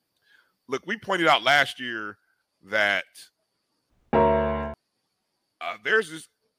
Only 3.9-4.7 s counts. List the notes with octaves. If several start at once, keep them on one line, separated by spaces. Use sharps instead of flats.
D2 A#4 C#5 E5 A#5